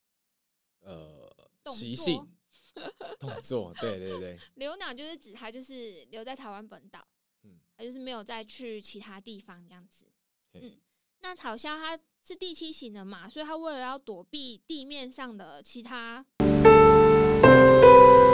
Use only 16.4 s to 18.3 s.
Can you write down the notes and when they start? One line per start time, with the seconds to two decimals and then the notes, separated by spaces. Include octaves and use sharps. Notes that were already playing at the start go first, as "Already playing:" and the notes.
Already playing: D2 D3 G3
16.65 A4
17.43 C3 G3 C4 C5
17.82 B4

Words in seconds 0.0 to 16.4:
呃，动习作性动作， 对对对，留鸟，就是指它就是留在台湾本岛。嗯，它就是没有再去其他地方这样子。嗯，那草鸮它是第七型的嘛，所以它为了要躲避地面上的其他